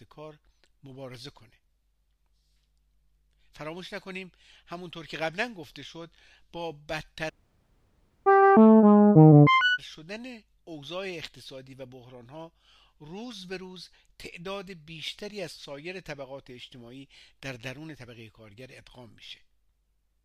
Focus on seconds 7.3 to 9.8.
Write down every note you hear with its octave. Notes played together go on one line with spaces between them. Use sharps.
G4
G4
A3
G#3
D#3
D3
C6
F#6